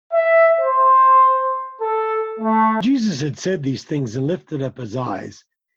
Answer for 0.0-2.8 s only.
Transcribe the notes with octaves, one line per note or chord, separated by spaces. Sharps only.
E5
C5
A4
A3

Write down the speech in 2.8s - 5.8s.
Jesus had said these things and lifted up his eyes,